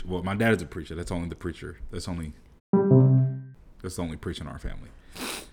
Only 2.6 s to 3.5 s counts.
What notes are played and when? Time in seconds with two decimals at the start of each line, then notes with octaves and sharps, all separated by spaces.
2.73 G3
2.91 C3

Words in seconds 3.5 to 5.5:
that's the only preacher in our family.